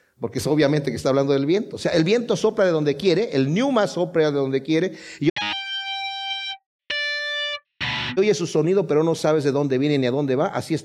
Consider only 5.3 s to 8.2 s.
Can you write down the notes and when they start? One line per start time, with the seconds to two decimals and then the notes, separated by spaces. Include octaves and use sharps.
5.38 D#4 G#5
5.53 G5
6.91 D5
7.81 D2 B2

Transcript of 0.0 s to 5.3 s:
porque es obviamente que está hablando del viento. O sea, el viento sopla de donde quiere, el pneuma sopla de donde quiere, y